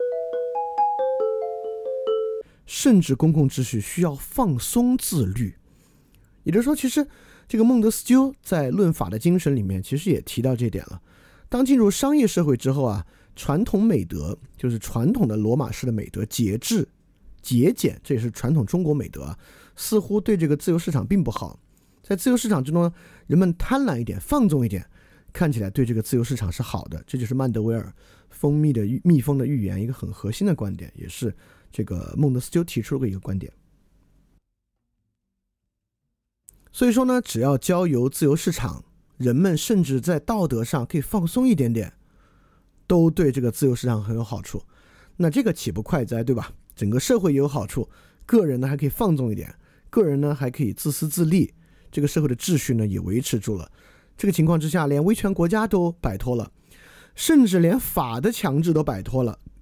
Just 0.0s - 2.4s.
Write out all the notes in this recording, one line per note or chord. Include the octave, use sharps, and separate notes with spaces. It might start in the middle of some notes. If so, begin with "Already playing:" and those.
Already playing: B4
E5
B4
G#5
G#5
C5
A4
F5
A4
C5
A4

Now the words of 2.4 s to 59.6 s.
甚至公共秩序需要放松自律。也就是说，其实这个孟德斯鸠在《论法的精神》里面，其实也提到这点了。当进入商业社会之后啊，传统美德就是传统的罗马式的美德，节制、节俭，这也是传统中国美德啊，似乎对这个自由市场并不好。在自由市场之中，人们贪婪一点、放纵一点，看起来对这个自由市场是好的。这就是曼德维尔蜂蜜的蜜蜂的预言一个很核心的观点，也是这个孟德斯鸠提出的一个观点。所以说呢，只要交由自由市场，人们甚至在道德上可以放松一点点，都对这个自由市场很有好处。那这个岂不快哉，对吧？整个社会也有好处，个人呢还可以放纵一点，个人呢还可以自私自利。这个社会的秩序呢也维持住了，这个情况之下，连威权国家都摆脱了，甚至连法的强制都摆脱了，